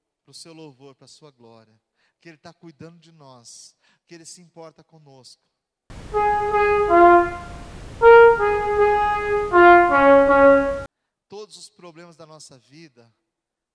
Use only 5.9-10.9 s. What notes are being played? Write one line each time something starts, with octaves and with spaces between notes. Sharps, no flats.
G#4
G#4
F4
A#4
G#4
G#4
F4
C#4
C#4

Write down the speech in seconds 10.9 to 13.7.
todos os problemas da nossa vida